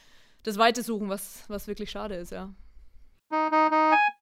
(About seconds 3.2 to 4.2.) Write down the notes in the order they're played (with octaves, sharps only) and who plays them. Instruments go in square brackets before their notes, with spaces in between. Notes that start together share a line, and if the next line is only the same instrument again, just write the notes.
[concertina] D#4
D#4
D#4
G#5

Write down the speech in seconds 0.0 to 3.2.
das Weite suchen, was, was wirklich schade ist, ja